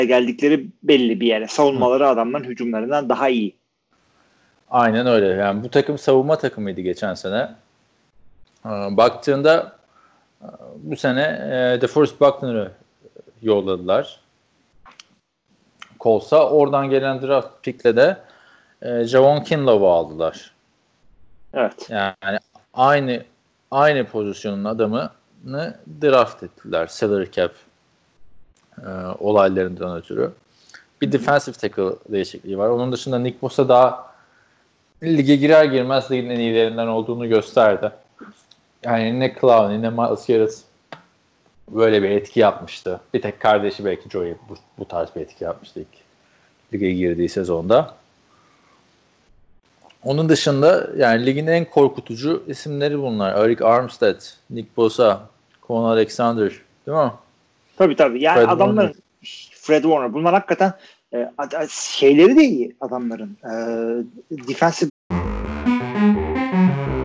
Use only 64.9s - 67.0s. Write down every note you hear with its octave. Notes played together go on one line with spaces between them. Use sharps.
F2
G#1
D2
B3
B2
G#3
D#2
C4
F#3
C#3
C2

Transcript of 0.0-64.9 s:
geldikleri belli bir yere. Savunmaları Hı. adamların hücumlarından daha iyi. Aynen öyle. Yani bu takım savunma takımıydı geçen sene. Ee, baktığında e, bu sene e, DeForest Buckner'ı yolladılar. Colts'a oradan gelen draft pickle de e, Javon Kinlow'u aldılar. Evet. Yani aynı aynı pozisyonun adamını draft ettiler. Salary cap e, olaylarından ötürü. Bir defensive tackle değişikliği var. Onun dışında Nick Bosa daha lige girer girmez ligin en iyilerinden olduğunu gösterdi. Yani ne Clowney ne Miles Garrett böyle bir etki yapmıştı. Bir tek kardeşi belki Joey bu, bu tarz bir etki yapmıştı ilk lige girdiği sezonda. Onun dışında yani ligin en korkutucu isimleri bunlar. Eric Armstead, Nick Bosa, Con Alexander değil mi? Tabii tabii. Yani Fred adamların Warner. Fred Warner bunlar hakikaten e, şeyleri de iyi adamların. E, defensive